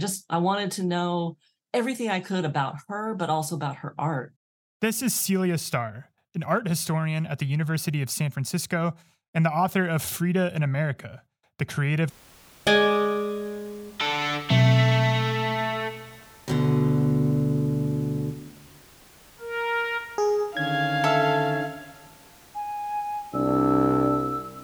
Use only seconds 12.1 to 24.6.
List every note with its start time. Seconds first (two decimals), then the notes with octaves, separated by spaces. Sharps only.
12.67 G#3 D5 D#5 G#5
14.01 D3 A4
14.50 B2 F#3 A3 C4
16.48 D2 B2 D3
19.40 A#4
20.18 G#4
20.57 D3 D#3 C#4 F5 G#6
21.04 A4 E5
22.55 G#5
23.34 C2 D4 E6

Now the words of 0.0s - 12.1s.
just I wanted to know everything I could about her, but also about her art. This is Celia Stahr, an art historian at the University of San Francisco and the author of Frida in America, The Creative